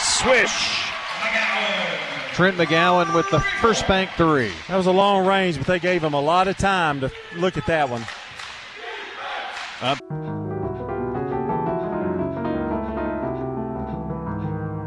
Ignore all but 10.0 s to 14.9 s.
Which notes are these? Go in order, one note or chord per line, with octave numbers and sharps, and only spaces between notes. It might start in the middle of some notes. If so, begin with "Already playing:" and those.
Already playing: E4 F#4
D#3
G#2
F#3
G4
C2 E4 F#4
B3
F4 G4
B2
C#3 F#4 G#4
D#2 G4 A4
G#4
E3 G4 A4
F3 E4 F#4
G#3
D#4 F4
F#2
C#3 E4
A#3
D#4 F4
C#2
A3 E4
A3
D#4 F4
A3
C3 E4 F#4
C3
A3
C#2
E3
E3
G#2
D#3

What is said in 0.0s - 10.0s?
Swish. Trent McGowan with the first bank three. That was a long range, but they gave him a lot of time to look at that one. Up